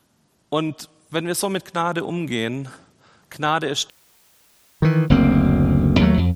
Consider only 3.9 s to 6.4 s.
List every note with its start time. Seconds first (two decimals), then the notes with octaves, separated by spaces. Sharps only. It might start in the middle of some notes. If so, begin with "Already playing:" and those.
4.82 D#3 E3
5.10 F#1 D2 A#3 C4
5.99 D#2 F#3 A3
6.17 F2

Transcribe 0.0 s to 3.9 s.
Und wenn wir so mit Gnade umgehen, Gnade ist